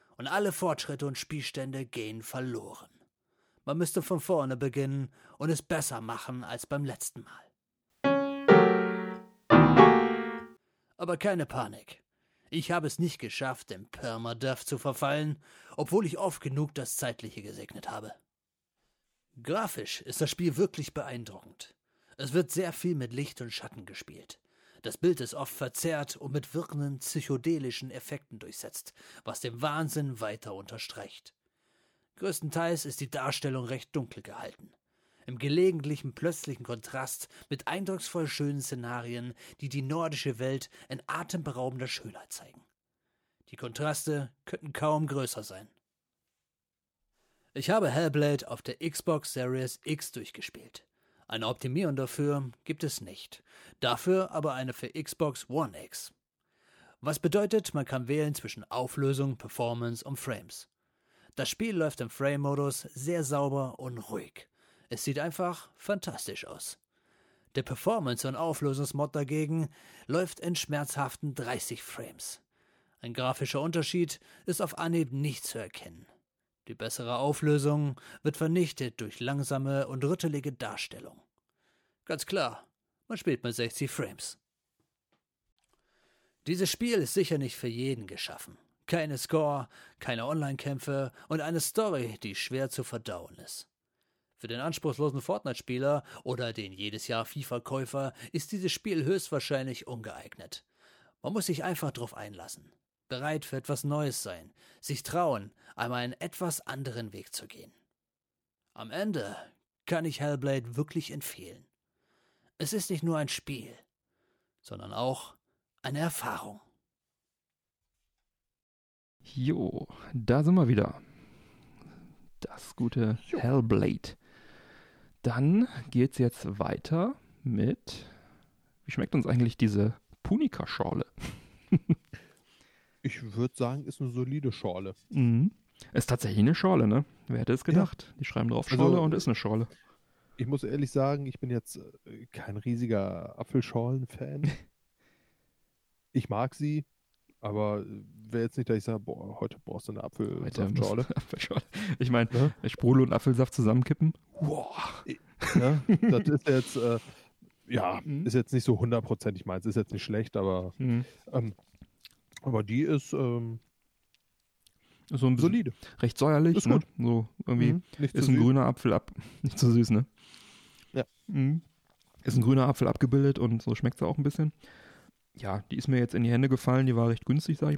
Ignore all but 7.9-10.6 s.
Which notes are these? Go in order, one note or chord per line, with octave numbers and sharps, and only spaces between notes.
C#4
F#3 A3 G4 A#4
D2 B2 D#3 E3 D5
A3 A#3 F#4 G4 G#5 C#6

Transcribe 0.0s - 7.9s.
und alle Fortschritte und Spielstände gehen verloren. Man müsste von vorne beginnen und es besser machen als beim letzten Mal.